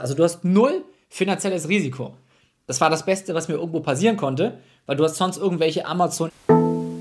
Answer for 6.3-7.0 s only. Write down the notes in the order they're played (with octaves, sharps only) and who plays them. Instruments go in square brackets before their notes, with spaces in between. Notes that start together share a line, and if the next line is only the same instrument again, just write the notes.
[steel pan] E3 B3 A4